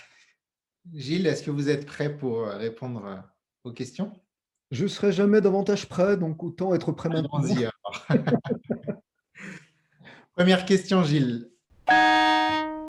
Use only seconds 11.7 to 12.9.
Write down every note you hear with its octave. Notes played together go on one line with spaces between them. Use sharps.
D#4 F#5 G#6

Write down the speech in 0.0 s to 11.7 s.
Gilles, est-ce que vous êtes prêt pour euh, répondre aux questions? Je ne serai jamais davantage prêt, donc autant être prêt maintenant. Première question, Gilles.